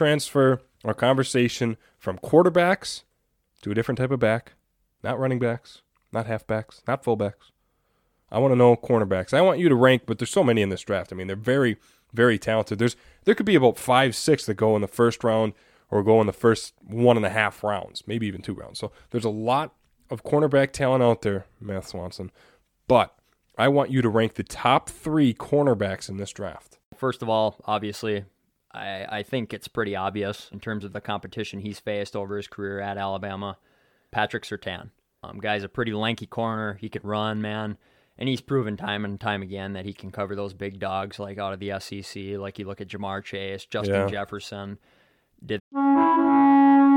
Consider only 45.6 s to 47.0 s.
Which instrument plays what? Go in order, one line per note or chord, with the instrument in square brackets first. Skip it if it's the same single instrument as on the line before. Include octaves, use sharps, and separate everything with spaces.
[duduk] C#4
E4
C#4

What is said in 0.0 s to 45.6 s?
transfer our conversation from quarterbacks to a different type of back, not running backs, not halfbacks, not fullbacks. I want to know cornerbacks. I want you to rank, but there's so many in this draft. I mean, they're very, very talented. There's there could be about five, six that go in the first round or go in the first one and a half rounds, maybe even two rounds. So there's a lot of cornerback talent out there, Matt Swanson. But I want you to rank the top three cornerbacks in this draft. First of all, obviously, I, I think it's pretty obvious in terms of the competition he's faced over his career at Alabama. Patrick Surtain. Um, guy's a pretty lanky corner. He can run, man. And he's proven time and time again that he can cover those big dogs like out of the SEC. Like you look at Ja'Marr Chase, Justin Yeah. Jefferson. Did